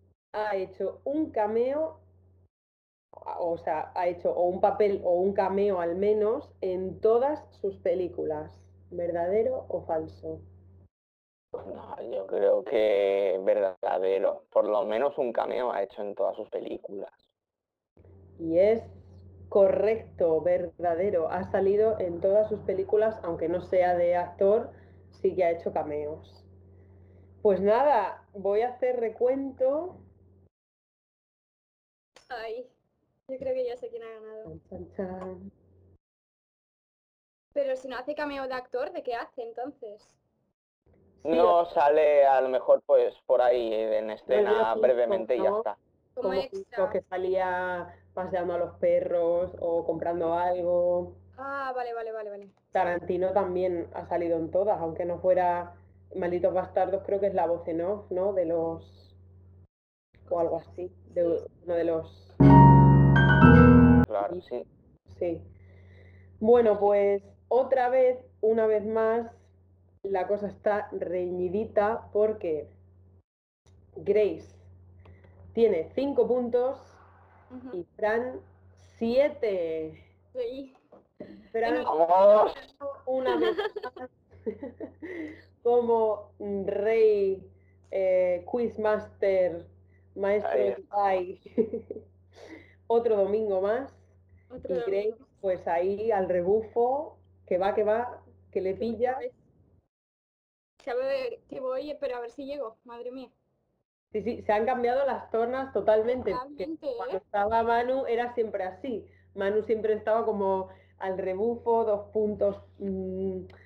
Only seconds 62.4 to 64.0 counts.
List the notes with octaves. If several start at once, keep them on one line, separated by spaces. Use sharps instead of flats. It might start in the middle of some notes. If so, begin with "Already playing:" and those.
Already playing: C#2 C#3 F#3
A#5
G6
F#6
E2 B2 A#3 E6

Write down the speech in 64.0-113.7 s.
Claro, sí. Sí. Bueno, pues otra vez, una vez más, la cosa está reñidita porque Grace tiene cinco puntos y Fran siete. Sí. ¡Vamos! una vez como rey, eh, quizmaster, maestro de. Otro domingo más. Otro Y Grace, domingo. pues ahí al rebufo, que va, que va, que le pilla. Sabe que voy, pero a ver si llego, madre mía. Sí, sí, se han cambiado las tornas Totalmente, Cuando ¿eh? estaba Manu era siempre así. Manu siempre estaba como al rebufo, dos puntos, mm,